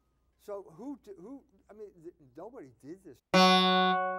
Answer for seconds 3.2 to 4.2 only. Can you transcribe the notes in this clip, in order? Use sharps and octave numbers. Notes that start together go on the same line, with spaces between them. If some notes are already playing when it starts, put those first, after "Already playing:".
F#3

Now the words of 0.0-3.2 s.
So who who I mean th- nobody did this.